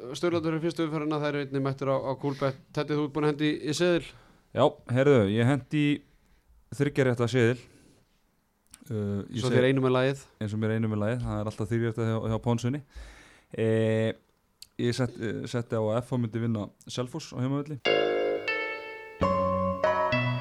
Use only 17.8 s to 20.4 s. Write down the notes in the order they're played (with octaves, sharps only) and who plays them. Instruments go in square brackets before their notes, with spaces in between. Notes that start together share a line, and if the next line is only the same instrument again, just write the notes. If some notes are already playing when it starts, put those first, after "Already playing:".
[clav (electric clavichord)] G#1 C#5 F5
A4
[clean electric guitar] F#2 C#5 C6
[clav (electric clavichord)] F#3 [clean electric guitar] D#5 B5
[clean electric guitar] B2 [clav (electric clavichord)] E5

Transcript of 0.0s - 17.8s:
stöðlandur í fyrstu umferðina það eru einnig mættur á, á Kúlbett. Þetta þú ert búin að hendi í, seðil. Já, herðu, ég hendi þryggjarétta seðil. Uh, svo fyrir einu með lagið. Eins og mér einum með lagið, það er alltaf þrýrjæfta hjá, hjá Pónsunni e, ég sett, eh, setti á að FH myndi vinna Selfoss á heimavelli.